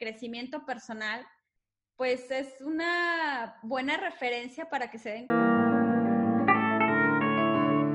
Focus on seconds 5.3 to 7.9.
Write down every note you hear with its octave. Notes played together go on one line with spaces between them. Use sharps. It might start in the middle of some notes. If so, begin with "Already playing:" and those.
Already playing: E3 A#3
G3
A2
C#4
E3
G3
A2
C#4
G4
A3 A4
E4
A4
D3 A#4
D3
A3 C#5
E4
D3
D3